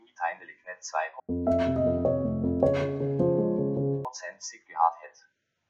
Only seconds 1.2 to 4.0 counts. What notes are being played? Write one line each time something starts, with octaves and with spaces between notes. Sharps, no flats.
F2
F2 E5
C3
D#5
F2
C3 C#5
F1
F2
C#3 C#5
C#3
C#3
F3 C5
G#3
C#3
C#3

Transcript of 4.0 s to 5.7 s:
2% sig gehad het.